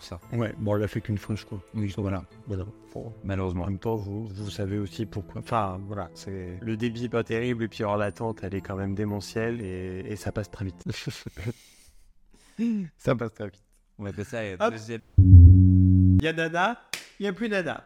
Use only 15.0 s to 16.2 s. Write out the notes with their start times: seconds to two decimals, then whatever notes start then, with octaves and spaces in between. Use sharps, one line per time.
15.18 F#2
15.32 F2
15.47 F#2